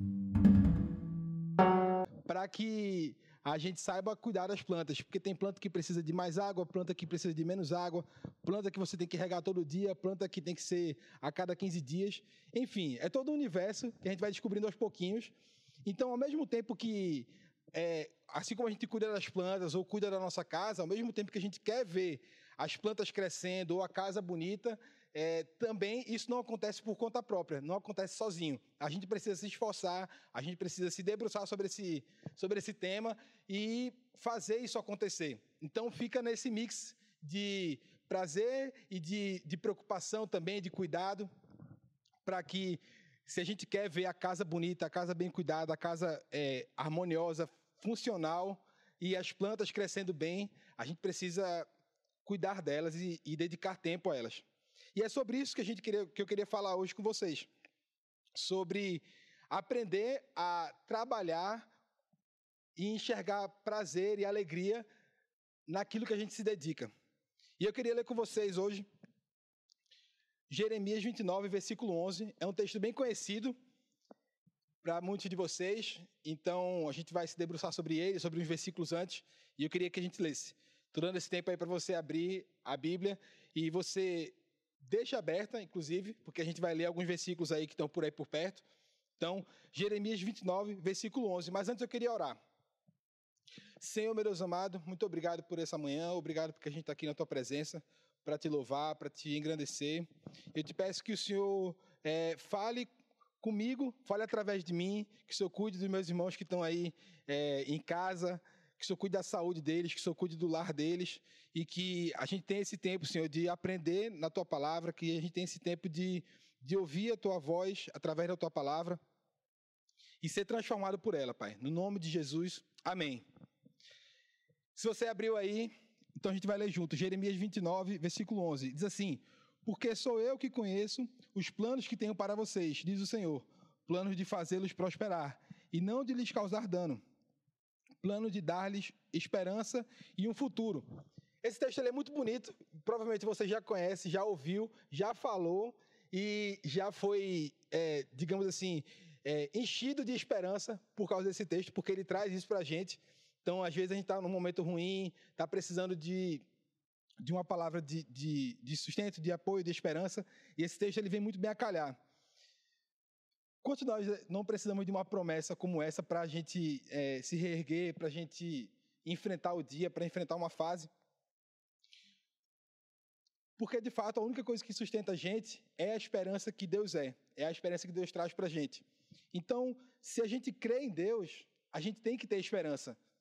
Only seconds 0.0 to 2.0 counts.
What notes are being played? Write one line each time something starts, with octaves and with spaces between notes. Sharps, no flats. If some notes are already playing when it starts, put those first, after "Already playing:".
Already playing: G2
G2
F#2
F#2
E3
E3
F#3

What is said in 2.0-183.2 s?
para que a gente saiba cuidar das plantas, porque tem planta que precisa de mais água, planta que precisa de menos água, planta que você tem que regar todo dia, planta que tem que ser a cada 15 dias, enfim, é todo um universo que a gente vai descobrindo aos pouquinhos. Então, ao mesmo tempo que é, assim como a gente cuida das plantas ou cuida da nossa casa, ao mesmo tempo que a gente quer ver as plantas crescendo ou a casa bonita, é, também isso não acontece por conta própria, não acontece sozinho. A gente precisa se esforçar, a gente precisa se debruçar sobre esse, sobre esse tema e fazer isso acontecer. Então fica nesse mix de prazer e de, de preocupação também, de cuidado, para que se a gente quer ver a casa bonita, a casa bem cuidada, a casa é, harmoniosa, funcional e as plantas crescendo bem, a gente precisa cuidar delas e, e dedicar tempo a elas. E é sobre isso que a gente queria, que eu queria falar hoje com vocês, sobre aprender a trabalhar e enxergar prazer e alegria naquilo que a gente se dedica. E eu queria ler com vocês hoje Jeremias 29, versículo 11. É um texto bem conhecido, para muitos de vocês, então a gente vai se debruçar sobre ele, sobre os versículos antes, e eu queria que a gente lesse. Estou dando esse tempo aí para você abrir a Bíblia e você deixa aberta, inclusive, porque a gente vai ler alguns versículos aí que estão por aí por perto. Então, Jeremias 29, versículo 11. Mas antes eu queria orar. Senhor, meu Deus amado, muito obrigado por essa manhã, obrigado porque a gente está aqui na tua presença para te louvar, para te engrandecer. Eu te peço que o Senhor é, fale comigo, fale através de mim, que o Senhor cuide dos meus irmãos que estão aí é, em casa, que o Senhor cuide da saúde deles, que o Senhor cuide do lar deles e que a gente tenha esse tempo, Senhor, de aprender na Tua palavra, que a gente tenha esse tempo de, de ouvir a Tua voz através da Tua palavra e ser transformado por ela, Pai. No nome de Jesus, amém. Se você abriu aí, então a gente vai ler junto, Jeremias 29, versículo 11, diz assim porque sou eu que conheço os planos que tenho para vocês, diz o Senhor, planos de fazê-los prosperar e não de lhes causar dano, plano de dar-lhes esperança e um futuro. Esse texto é muito bonito, provavelmente você já conhece, já ouviu, já falou e já foi, é, digamos assim, é, enchido de esperança por causa desse texto, porque ele traz isso para a gente. Então, às vezes a gente está num momento ruim, está precisando de de uma palavra de, de, de, sustento, de apoio, de esperança, e esse texto ele vem muito bem a calhar. Quanto nós não precisamos de uma promessa como essa para a gente é, se reerguer, para a gente enfrentar o dia, para enfrentar uma fase? Porque, de fato, a única coisa que sustenta a gente é a esperança que Deus é, é a esperança que Deus traz para a gente. Então, se a gente crê em Deus, a gente tem que ter esperança.